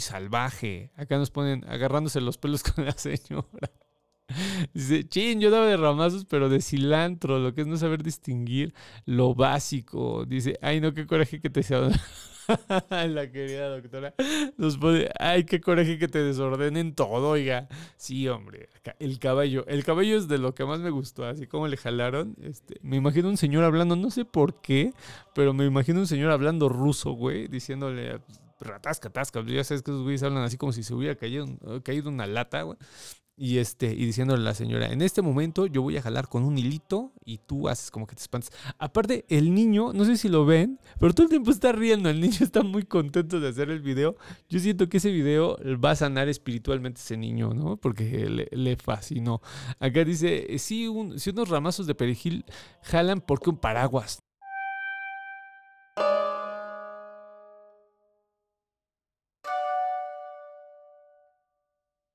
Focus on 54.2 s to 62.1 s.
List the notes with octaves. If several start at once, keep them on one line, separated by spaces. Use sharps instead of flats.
G5
G#3 D5
D5 F#5